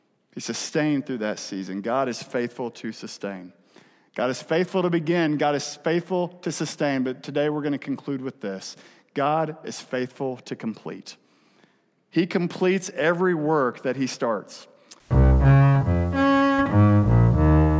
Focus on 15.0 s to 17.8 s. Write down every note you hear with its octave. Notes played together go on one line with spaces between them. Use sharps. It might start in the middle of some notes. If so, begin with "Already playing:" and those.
C2
C#3
F2
C#4
G#2
A#1
D#2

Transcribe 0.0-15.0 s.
He sustained through that season. God is faithful to sustain. God is faithful to begin, God is faithful to sustain. But today we're going to conclude with this God is faithful to complete. He completes every work that He starts.